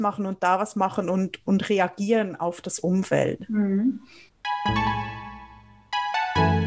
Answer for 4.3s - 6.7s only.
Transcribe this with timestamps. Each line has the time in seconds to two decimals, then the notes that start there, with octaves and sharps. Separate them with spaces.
4.45 G#5 B5
4.65 B1 A2 G#3 G#5 B5
4.76 A5 C#6
4.87 G#5 B5
5.93 G#5 B5
6.14 F#5 A5
6.35 F#2 E3 A3 G#5 B5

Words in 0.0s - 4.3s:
machen und da was machen und, und reagieren auf das Umfeld. Mhm.